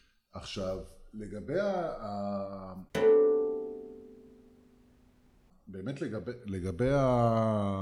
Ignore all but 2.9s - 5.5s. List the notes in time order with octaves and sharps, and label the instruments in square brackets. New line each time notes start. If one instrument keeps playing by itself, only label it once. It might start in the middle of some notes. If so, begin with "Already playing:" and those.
[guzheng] F#3 A3 B3 C4 D4 G4